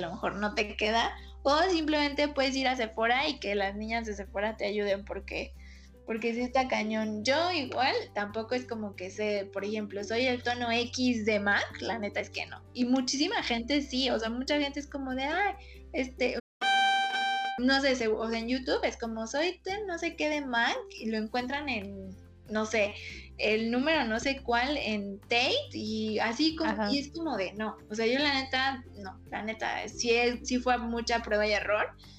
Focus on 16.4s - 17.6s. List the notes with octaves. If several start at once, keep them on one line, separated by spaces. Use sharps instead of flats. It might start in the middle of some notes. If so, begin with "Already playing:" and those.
G5
G5